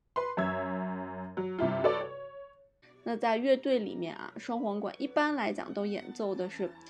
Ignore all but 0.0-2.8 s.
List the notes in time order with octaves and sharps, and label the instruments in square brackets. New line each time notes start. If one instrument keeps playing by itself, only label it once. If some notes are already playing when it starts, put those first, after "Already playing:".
[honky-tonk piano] B4 C6
F#2 C#5 E5 E6 G#6
F#3
G2 C3 E4 F4
F#4 A4 B4 C#5 D5
C#5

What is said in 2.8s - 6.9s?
那在乐队里面啊，双簧管一般来讲都演奏的是